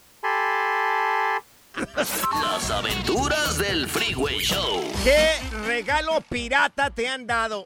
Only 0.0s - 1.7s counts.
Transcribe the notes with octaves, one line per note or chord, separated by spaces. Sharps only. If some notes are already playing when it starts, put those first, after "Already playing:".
G4 A4 G#5 A5 B5 C6